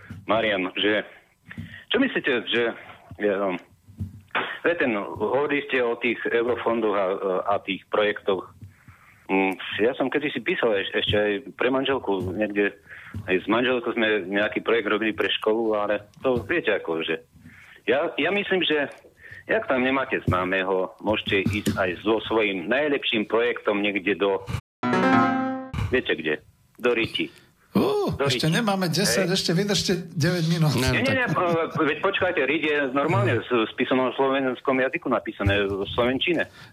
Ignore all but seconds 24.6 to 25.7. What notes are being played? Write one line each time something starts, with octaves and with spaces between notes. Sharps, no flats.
B2
F#3
C4
A#2
C4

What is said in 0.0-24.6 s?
Marian, že čo myslíte, že ja, no, hovorili ste o tých eurofondoch a, a tých projektoch. Mm, Ja som kedy si písal eš, ešte aj pre manželku niekde, aj s manželkou sme nejaký projekt robili pre školu, ale to viete ako, že ja, ja myslím, že Jak tam nemáte známeho, môžete ísť aj so svojím najlepším projektom niekde do,